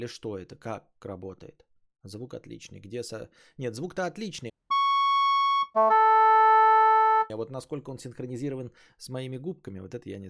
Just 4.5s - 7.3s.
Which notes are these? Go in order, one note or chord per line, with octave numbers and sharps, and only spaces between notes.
C#6
A3
A4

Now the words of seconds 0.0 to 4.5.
или что это? Как работает? Звук отличный. Где со... Нет, звук-то отличный,